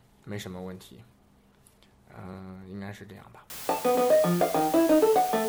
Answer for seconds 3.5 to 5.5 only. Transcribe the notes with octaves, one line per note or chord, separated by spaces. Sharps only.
A5
B3
B3
D#5
F3
F5
D#3
E4
D#4
A4
F#5
A3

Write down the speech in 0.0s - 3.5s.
没什么问题，嗯，应该是这样吧，